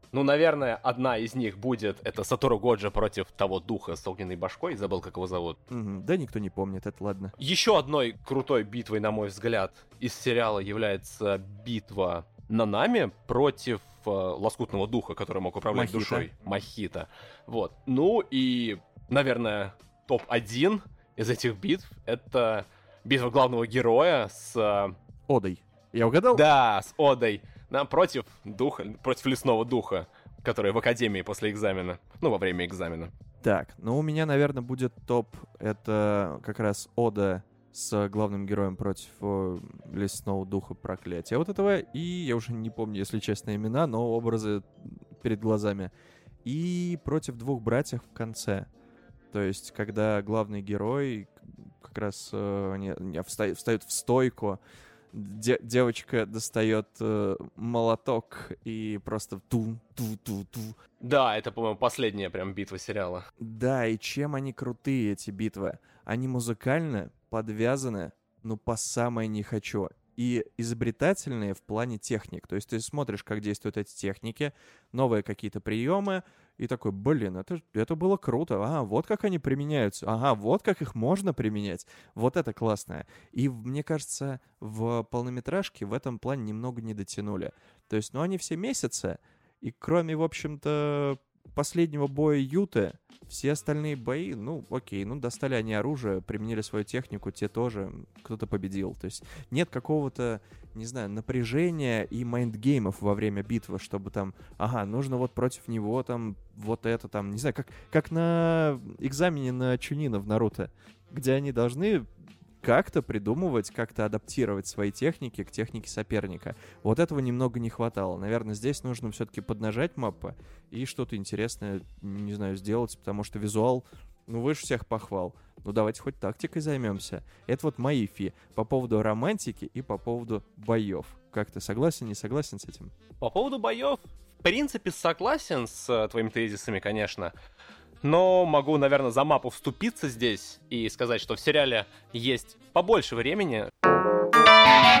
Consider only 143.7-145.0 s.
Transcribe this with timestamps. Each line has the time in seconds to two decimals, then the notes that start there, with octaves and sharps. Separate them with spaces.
143.84 F2 A#2 D3 F#3
144.04 F3 G#3 D#4
144.33 D3 D#3 A3 A#3 D6
144.47 A3 D5 E5 B5
144.66 C3 A5
144.84 A#3 C#4 F#5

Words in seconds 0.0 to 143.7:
Ну, наверное, одна из них будет это Сатору Годжа против того духа с огненной башкой, забыл, как его зовут. Мгм, Да никто не помнит, это ладно. Еще одной крутой битвой, на мой взгляд, из сериала является битва Нанами против э, лоскутного духа, который мог управлять Мохито. душой. Махита. Вот. Ну и, наверное, топ-1 из этих битв— это битва главного героя с... э, Одой. Я угадал? Да, с Одой. Да, против духа, против лесного духа, который в академии после экзамена. Ну, во время экзамена. Так, ну у меня, наверное, будет топ. Это как раз Ода с главным героем против э, лесного духа проклятия вот этого. И я уже не помню, если честно, имена, но образы перед глазами. И против двух братьев в конце. То есть, когда главный герой как раз э, они, они вста- встают в стойку, де- девочка достает э, молоток и просто ту-ту-ту-ту. Да, это, по-моему, последняя прям битва сериала. Да, и чем они крутые, эти битвы? Они музыкально подвязаны, ну, по самое не хочу. И изобретательные в плане техник. То есть ты смотришь, как действуют эти техники, новые какие-то приемы, и такой, блин, это, это было круто. А, вот как они применяются. Ага, вот как их можно применять. Вот это классное. И мне кажется, в полнометражке в этом плане немного не дотянули. То есть, ну, они все месяцы, и кроме, в общем-то, последнего боя Юты, все остальные бои, ну, окей, ну, достали они оружие, применили свою технику, те тоже, кто-то победил. То есть нет какого-то, не знаю, напряжения и mind game ов во время битвы, чтобы там, ага, нужно вот против него там вот это там, не знаю, как, как на экзамене на Чунина в Наруто, где они должны как-то придумывать, как-то адаптировать свои техники к технике соперника. Вот этого немного не хватало. Наверное, здесь нужно все-таки поднажать MAPPA и что-то интересное, не знаю, сделать, потому что визуал, ну, выше всех похвал. Ну, давайте хоть тактикой займемся. Это вот мои фи по поводу романтики и по поводу боев. Как ты согласен, не согласен с этим? По поводу боев, в принципе, согласен с э, твоими тезисами, конечно. Но могу, наверное, за Маппу вступиться здесь и сказать, что в сериале есть побольше времени,